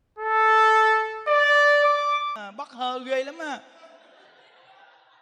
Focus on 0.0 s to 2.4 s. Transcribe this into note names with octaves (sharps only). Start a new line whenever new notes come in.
A4
D5
D6